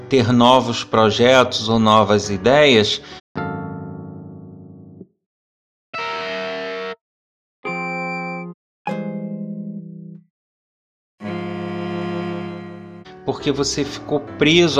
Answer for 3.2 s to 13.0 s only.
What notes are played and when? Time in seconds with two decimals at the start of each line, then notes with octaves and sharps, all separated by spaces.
3.36 G#1 F#2 A4 F5
5.95 A#4 E5
7.65 F3 C4 F4 G#4 D7
8.87 E3 G3 G#3 C5 G#5
11.21 G#2 F3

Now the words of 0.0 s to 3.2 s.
ter novos projetos ou novas ideias